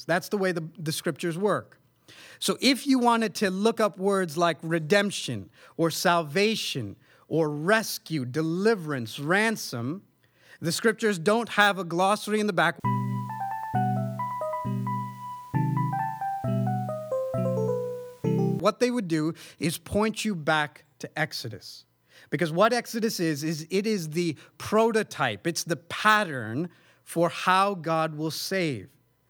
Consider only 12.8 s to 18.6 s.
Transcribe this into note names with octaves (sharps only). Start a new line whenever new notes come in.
B2 G3 B5
A5
G5
A5
A5
B2 G3 F#5
E5
B5
B5
D#5
B5
B2 G3
B5
C3 D#3 F#3 A5
B5
G5
A5
G5
B2 G3 E5
F#5
D#5
C5
B2 F#3 E5
C5
A4
B4
C3 E3 G3 A4
G4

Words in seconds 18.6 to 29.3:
What they would do is point you back to Exodus. Because what Exodus is, is it is the prototype, it's the pattern for how God will save.